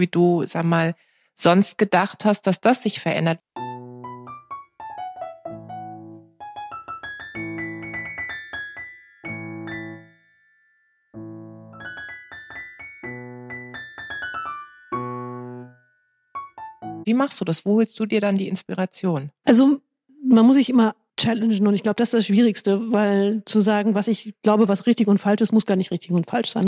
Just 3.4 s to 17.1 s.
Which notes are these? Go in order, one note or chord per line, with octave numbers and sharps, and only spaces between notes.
B2 A5
B5
D6
C#6
A5
G#5
F#5
F#5
E5
A2 E3 E5
F#5
G#5
G#5
E6
E6
G#6
A6
A2 E3 C#7
B6
C#7
B6
C#7
B6
A6
G#6
B6
A2 E3 C#7
A6
B6
A2 E3
E6
G#6
F#6
G#6
B6
A6
A6
B6
C#7
B2 B6
B6
A6
A6
G#6
F#6
E6
D6
B2 C#6
C#6
A5
A2 E3 F#5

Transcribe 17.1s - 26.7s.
Wie machst du das? Wo holst du dir dann die Inspiration? Also man muss sich immer challengen und ich glaube, das ist das Schwierigste, weil zu sagen, was ich glaube, was richtig und falsch ist, muss gar nicht richtig und falsch sein.